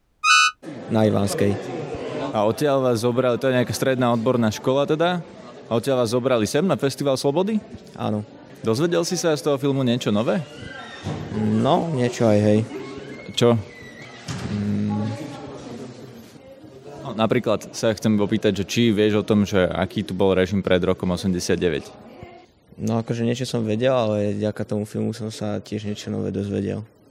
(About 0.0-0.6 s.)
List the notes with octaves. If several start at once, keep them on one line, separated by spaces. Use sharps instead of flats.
D#6 E6 F#6